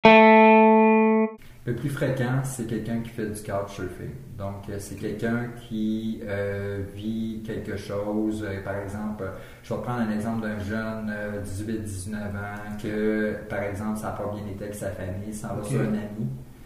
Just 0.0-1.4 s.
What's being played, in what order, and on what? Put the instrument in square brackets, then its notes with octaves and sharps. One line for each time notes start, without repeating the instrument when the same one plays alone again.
[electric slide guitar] A3